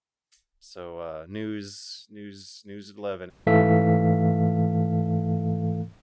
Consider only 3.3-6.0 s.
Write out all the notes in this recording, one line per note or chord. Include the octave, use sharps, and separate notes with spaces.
G#2 E3 A3 A4 F5 B6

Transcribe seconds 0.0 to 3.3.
So uh, news, news, news eleven.